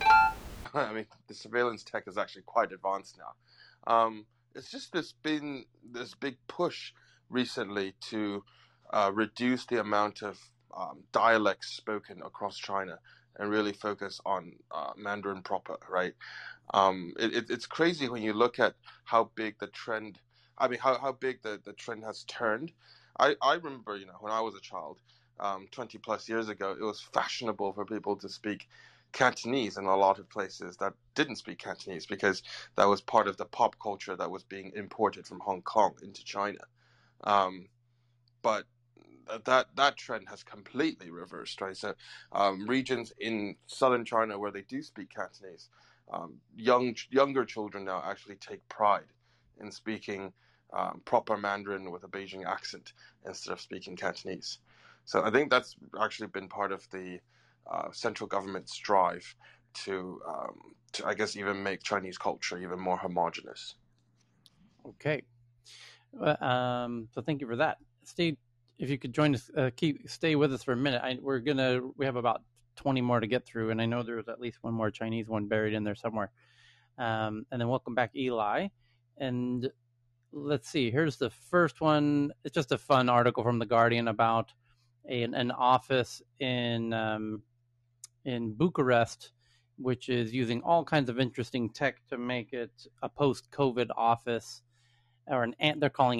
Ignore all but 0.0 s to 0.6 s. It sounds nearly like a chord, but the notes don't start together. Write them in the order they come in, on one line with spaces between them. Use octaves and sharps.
G5 A5 F6